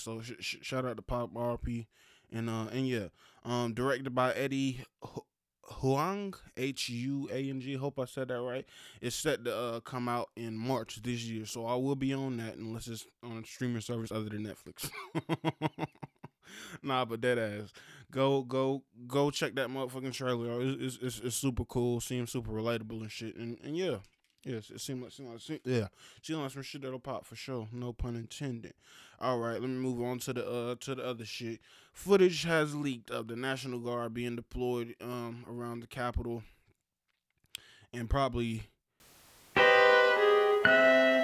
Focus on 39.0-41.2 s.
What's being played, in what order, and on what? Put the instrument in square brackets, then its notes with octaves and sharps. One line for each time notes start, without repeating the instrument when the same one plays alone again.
[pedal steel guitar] G4 C5 D#5 [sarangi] B4
[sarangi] G#4
[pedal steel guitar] C4 F#6 [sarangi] E5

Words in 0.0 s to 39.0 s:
So sh- sh- shout out to Pop RP and uh and yeah, um directed by Eddie Huang H U A N G. Hope I said that right. It's set to uh, come out in March this year, so I will be on that unless it's on a streaming service other than Netflix. nah, but that ass. Go, go, go! Check that motherfucking trailer. It's, it's, it's super cool. Seems super relatable and shit. And and yeah, yes, it seemed like, seemed like seemed, yeah, seemed like some shit that'll pop for sure. No pun intended. All right, let me move on to the uh to the other shit. Footage has leaked of the National Guard being deployed um around the Capitol, and probably